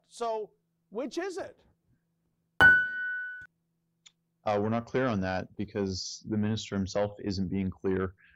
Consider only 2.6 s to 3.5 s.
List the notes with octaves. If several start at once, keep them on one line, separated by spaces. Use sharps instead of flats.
F#6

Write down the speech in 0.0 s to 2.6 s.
So, which is it?